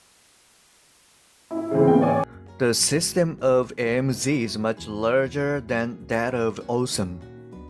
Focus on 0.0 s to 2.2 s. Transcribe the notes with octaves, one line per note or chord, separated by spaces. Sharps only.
E4
C#3 E3 C4
B3 G5
C#5 D5 G#5 D6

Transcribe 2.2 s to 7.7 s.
The system of AMZ is much larger than that of OSAM.